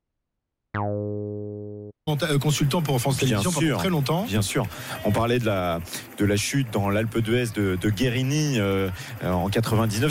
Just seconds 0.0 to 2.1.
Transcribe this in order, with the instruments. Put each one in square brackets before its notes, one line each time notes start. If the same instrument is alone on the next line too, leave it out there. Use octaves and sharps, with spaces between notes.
[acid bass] G#2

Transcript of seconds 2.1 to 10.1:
euh, consultant pour France Télévisions pendant très longtemps. Bien sûr. On parlait de la, de la chute dans l'Alpe d'Huez de, Guérini euh, en 99.